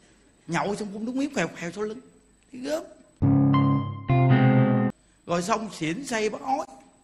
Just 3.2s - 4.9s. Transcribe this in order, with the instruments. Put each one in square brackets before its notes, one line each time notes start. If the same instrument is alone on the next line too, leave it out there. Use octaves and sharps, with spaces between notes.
[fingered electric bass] G#2 C#3 C#4
[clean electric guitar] C6
[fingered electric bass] C3 [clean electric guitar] F4
[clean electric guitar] B2 G#3 C4